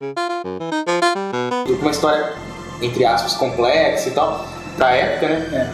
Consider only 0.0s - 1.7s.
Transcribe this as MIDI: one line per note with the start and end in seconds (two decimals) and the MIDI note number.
0.01 0.11 49
0.16 0.27 65
0.29 0.40 65
0.44 0.58 42
0.60 0.68 52
0.72 0.81 63
0.87 1.00 53
1.02 1.10 65
1.15 1.32 55
1.33 1.49 47
1.51 1.63 59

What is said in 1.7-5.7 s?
com uma história, entre aspas, complexa e tal, pra época, né?